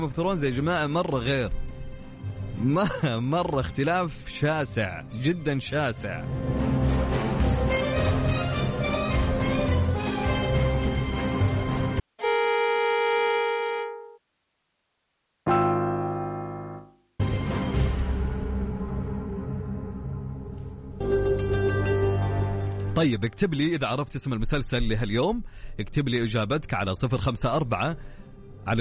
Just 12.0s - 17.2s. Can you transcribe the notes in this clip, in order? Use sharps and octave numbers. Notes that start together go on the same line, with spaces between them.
G#4 A#4
G#1 F4 G5 E6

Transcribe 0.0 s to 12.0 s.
of Thrones يا جماعة مرة غير. ما مرة اختلاف شاسع جدا شاسع.